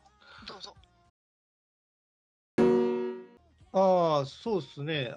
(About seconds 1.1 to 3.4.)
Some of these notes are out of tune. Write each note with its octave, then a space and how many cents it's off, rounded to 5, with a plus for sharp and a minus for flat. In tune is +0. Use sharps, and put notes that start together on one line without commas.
F#3 +0 A#3 +35